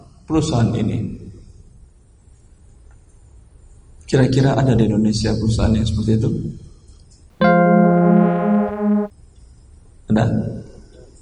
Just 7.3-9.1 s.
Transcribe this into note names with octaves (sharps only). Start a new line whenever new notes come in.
F3 G#3 C5 F5